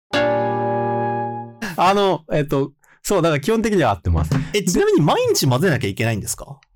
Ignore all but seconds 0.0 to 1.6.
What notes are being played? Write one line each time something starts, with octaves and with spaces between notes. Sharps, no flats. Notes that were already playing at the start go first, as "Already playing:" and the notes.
A#2 G3 D4 C#5 F5 G#5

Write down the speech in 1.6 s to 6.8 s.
あの、えっと、そう、だから基本的には合ってます。え、ちなみに毎日混ぜなきゃいけないんですか？